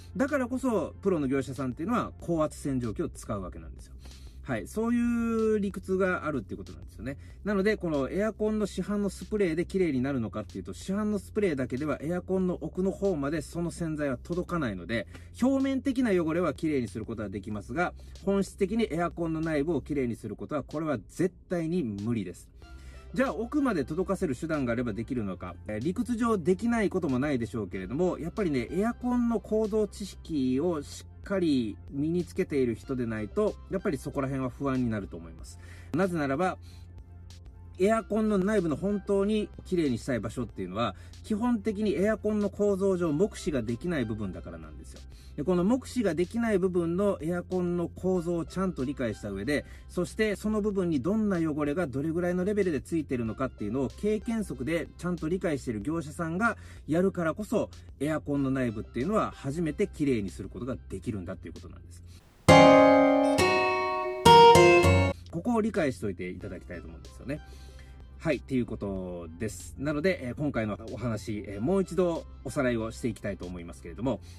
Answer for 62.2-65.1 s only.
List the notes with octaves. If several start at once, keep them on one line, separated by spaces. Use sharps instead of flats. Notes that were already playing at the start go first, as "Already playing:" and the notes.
C#4 C5 D5 D#5 F#5 G5
D#4 F#4
F#4 A#4
F4 C5
F#2 C#5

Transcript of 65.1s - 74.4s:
ここを理解しておいていただきたいと思うんですよね。はい、っていうことです。なので、え、今回のお話、え、もう一度おさらいをしていきたいと思いますけれども、